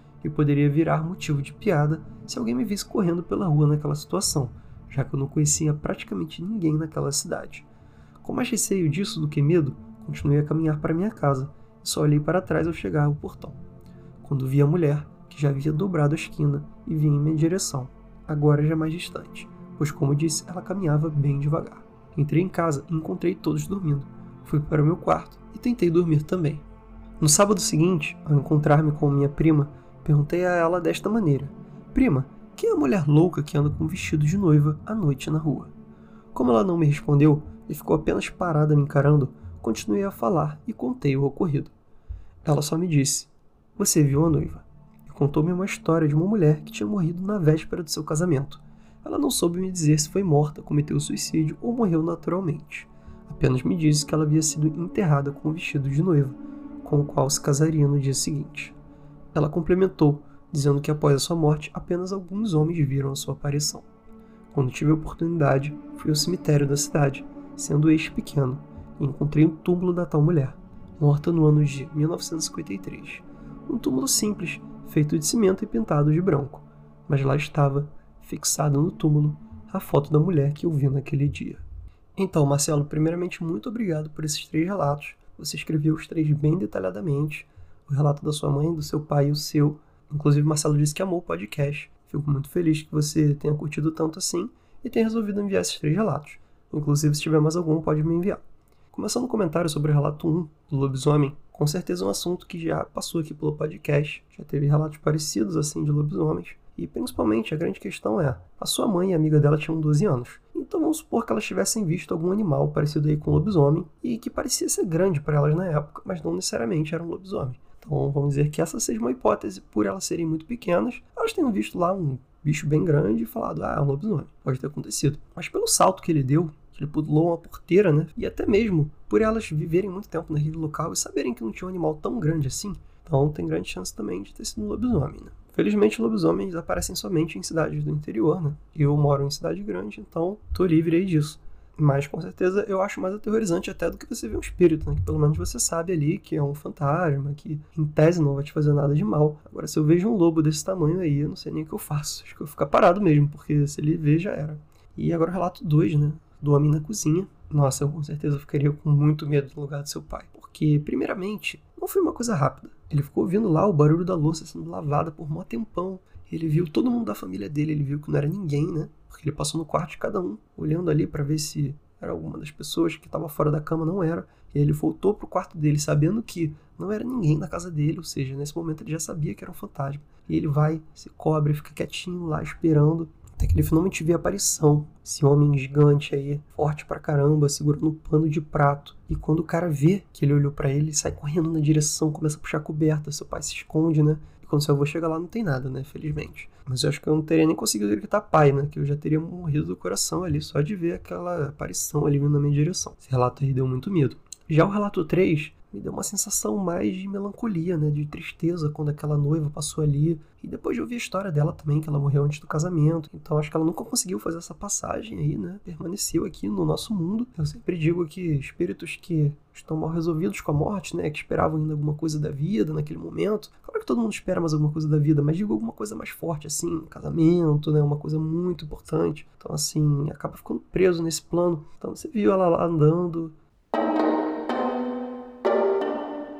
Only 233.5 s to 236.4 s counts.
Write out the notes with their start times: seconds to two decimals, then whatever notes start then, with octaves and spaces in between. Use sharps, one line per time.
233.74 D#4 E4
233.96 D#4 A#4
234.49 B3 C4
235.45 G4 A#4 D5
235.81 D4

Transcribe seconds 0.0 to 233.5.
e poderia virar motivo de piada se alguém me visse correndo pela rua naquela situação, já que eu não conhecia praticamente ninguém naquela cidade. Com mais receio disso do que medo, continuei a caminhar para minha casa e só olhei para trás ao chegar ao portão. Quando vi a mulher, que já havia dobrado a esquina e vinha em minha direção, agora já mais distante, pois, como disse, ela caminhava bem devagar. Entrei em casa e encontrei todos dormindo. Fui para o meu quarto e tentei dormir também. No sábado seguinte, ao encontrar-me com minha prima, perguntei a ela desta maneira: Prima, quem é a mulher louca que anda com vestido de noiva à noite na rua? Como ela não me respondeu e ficou apenas parada me encarando, continuei a falar e contei o ocorrido. Ela só me disse: Você viu a noiva? Contou-me uma história de uma mulher que tinha morrido na véspera do seu casamento. Ela não soube me dizer se foi morta, cometeu suicídio ou morreu naturalmente. Apenas me disse que ela havia sido enterrada com um vestido de noiva, com o qual se casaria no dia seguinte. Ela complementou dizendo que após a sua morte apenas alguns homens viram a sua aparição. Quando tive a oportunidade, fui ao cemitério da cidade, sendo este pequeno, e encontrei o túmulo da tal mulher. morta no ano de 1953. Um túmulo simples, feito de cimento e pintado de branco. Mas lá estava, fixado no túmulo, a foto da mulher que eu vi naquele dia. Então, Marcelo, primeiramente, muito obrigado por esses três relatos. Você escreveu os três bem detalhadamente. O relato da sua mãe, do seu pai e o seu. Inclusive, Marcelo disse que amou o podcast. Fico muito feliz que você tenha curtido tanto assim e tenha resolvido enviar esses três relatos. Inclusive, se tiver mais algum, pode me enviar. Começando o comentário sobre o relato 1 do lobisomem, com certeza é um assunto que já passou aqui pelo podcast, já teve relatos parecidos assim de lobisomens. E principalmente a grande questão é: a sua mãe e a amiga dela tinham 12 anos. Então vamos supor que elas tivessem visto algum animal parecido aí com um lobisomem e que parecia ser grande para elas na época, mas não necessariamente era um lobisomem. Então vamos dizer que essa seja uma hipótese, por elas serem muito pequenas, elas tenham visto lá um bicho bem grande e falado, ah, é um lobisomem. Pode ter acontecido. Mas pelo salto que ele deu, ele pulou uma porteira, né? E até mesmo por elas viverem muito tempo naquele local e saberem que não tinha um animal tão grande assim, então tem grande chance também de ter sido um lobisomem, né? Felizmente, lobisomens aparecem somente em cidades do interior, né? Eu moro em cidade grande, então tô livre aí disso. Mas com certeza eu acho mais aterrorizante até do que você ver um espírito, né? Que pelo menos você sabe ali que é um fantasma, que em tese não vai te fazer nada de mal. Agora, se eu vejo um lobo desse tamanho aí, eu não sei nem o que eu faço. Acho que eu vou ficar parado mesmo, porque se ele ver, já era. E agora relato 2, né? Do homem na cozinha. Nossa, eu com certeza ficaria com muito medo no lugar do seu pai. Porque, primeiramente, não foi uma coisa rápida. Ele ficou ouvindo lá o barulho da louça sendo lavada por mó tempão. Ele viu todo mundo da família dele, ele viu que não era ninguém, né? Porque ele passou no quarto de cada um, olhando ali para ver se era alguma das pessoas que estava fora da cama, não era. E ele voltou pro quarto dele sabendo que não era ninguém na casa dele, ou seja, nesse momento ele já sabia que era um fantasma. E ele vai, se cobre, fica quietinho lá esperando. Até que ele finalmente vê a aparição. Esse homem gigante aí, forte pra caramba, segurando um pano de prato. E quando o cara vê que ele olhou para ele, sai correndo na direção, começa a puxar a coberta. Seu pai se esconde, né? E quando seu avô chega lá, não tem nada, né? Felizmente. Mas eu acho que eu não teria nem conseguido gritar pai, né? Que eu já teria morrido do coração ali, só de ver aquela aparição ali vindo na minha direção. Esse relato aí deu muito medo. Já o relato 3 me deu uma sensação mais de melancolia, né, de tristeza quando aquela noiva passou ali. E depois de ouvir a história dela também, que ela morreu antes do casamento. Então acho que ela nunca conseguiu fazer essa passagem aí, né? Permaneceu aqui no nosso mundo. Eu sempre digo que espíritos que estão mal resolvidos com a morte, né, que esperavam ainda alguma coisa da vida naquele momento. Claro que todo mundo espera mais alguma coisa da vida, mas digo alguma coisa mais forte assim, um casamento, né, uma coisa muito importante. Então assim, acaba ficando preso nesse plano. Então você viu ela lá andando,